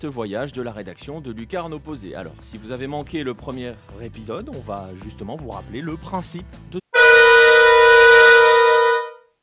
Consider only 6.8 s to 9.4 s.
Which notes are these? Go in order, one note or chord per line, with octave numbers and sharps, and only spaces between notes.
A#4 B4 D#5